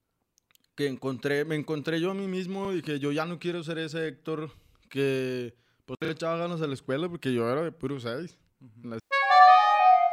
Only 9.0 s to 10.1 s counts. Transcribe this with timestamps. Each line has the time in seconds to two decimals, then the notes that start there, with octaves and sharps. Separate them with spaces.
9.12 C#5
9.22 G5
9.30 D5 F#5
9.40 D5
9.48 D#5
9.56 G#5
9.68 G5
9.79 F#5
9.91 F5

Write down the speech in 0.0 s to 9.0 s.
que encontré, me encontré yo a mí mismo y que yo ya no quiero ser ese Héctor que pues le echaba ganas a la escuela porque yo era de puro 6 en la